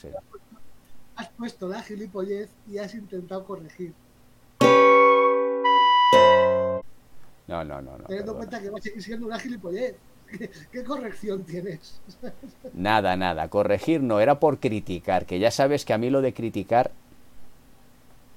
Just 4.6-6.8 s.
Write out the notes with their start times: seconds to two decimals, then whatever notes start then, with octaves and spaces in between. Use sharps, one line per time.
4.61 C#4 G4 B4 C#6
5.65 B5
6.13 F#2 C5